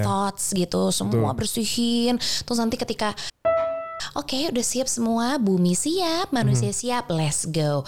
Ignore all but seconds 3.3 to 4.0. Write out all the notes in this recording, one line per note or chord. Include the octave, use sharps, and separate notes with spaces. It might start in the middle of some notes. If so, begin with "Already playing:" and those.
E5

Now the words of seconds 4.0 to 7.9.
oke udah siap semua bumi siap manusia siap let's go.